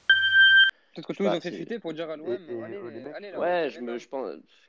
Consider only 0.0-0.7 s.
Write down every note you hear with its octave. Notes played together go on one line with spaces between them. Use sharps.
G6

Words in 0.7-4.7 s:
Peut-être que Toulouse bah, ont fait fuiter pour dire à l'OM, Ouais, euh, je, me, je pense,